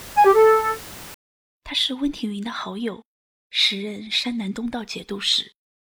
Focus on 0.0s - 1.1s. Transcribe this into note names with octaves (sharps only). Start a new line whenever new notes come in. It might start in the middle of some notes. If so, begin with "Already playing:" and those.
G#5
G4
A4